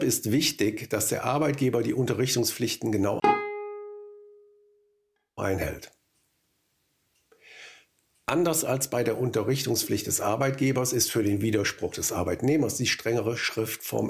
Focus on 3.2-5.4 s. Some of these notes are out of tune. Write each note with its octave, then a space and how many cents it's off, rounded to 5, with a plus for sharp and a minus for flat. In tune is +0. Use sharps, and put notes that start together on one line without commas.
G#4 -5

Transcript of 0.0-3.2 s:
ist wichtig, dass der Arbeitgeber die Unterrichtungspflichten genau